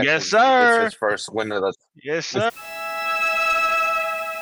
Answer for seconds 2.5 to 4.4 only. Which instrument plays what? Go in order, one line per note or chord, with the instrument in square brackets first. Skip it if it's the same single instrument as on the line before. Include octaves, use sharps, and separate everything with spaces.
[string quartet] E5 G#5 E6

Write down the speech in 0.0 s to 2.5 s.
Yes, sir. It's his first win of the. yes, It's sir.